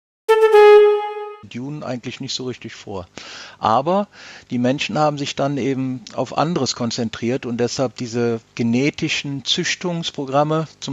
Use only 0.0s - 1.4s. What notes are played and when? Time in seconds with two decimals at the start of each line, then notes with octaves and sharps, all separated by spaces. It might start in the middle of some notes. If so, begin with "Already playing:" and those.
0.29 A4
0.41 A4
0.52 G#4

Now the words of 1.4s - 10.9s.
Dune eigentlich nicht so richtig vor. Aber die Menschen haben sich dann eben auf anderes konzentriert und deshalb diese genetischen Züchtungsprogramme, zum